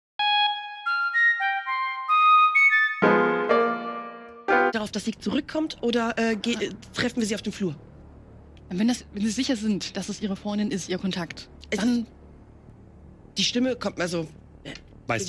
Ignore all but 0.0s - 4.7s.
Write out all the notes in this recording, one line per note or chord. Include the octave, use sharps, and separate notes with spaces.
G#5
F6
A#6
G5
C6
D#6
C#7
A6
F3 G#3 B3
A#3 D5
B3 F4 G4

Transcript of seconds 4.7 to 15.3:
darauf, dass sie zurückkommt oder äh, ge- äh, treffen wir sie auf dem Flur? wenn, das, wenn Sie sicher sind, dass es Ihre Freundin ist, Ihr Kontakt, Es- dann Die Stimme kommt, also Weißt